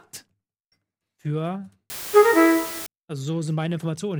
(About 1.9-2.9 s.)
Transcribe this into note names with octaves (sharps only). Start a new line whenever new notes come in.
G#4
A#4
E4